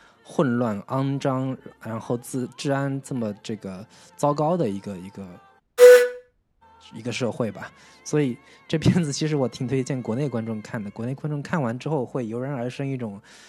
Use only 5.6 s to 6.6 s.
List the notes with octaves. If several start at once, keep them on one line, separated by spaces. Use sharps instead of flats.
B4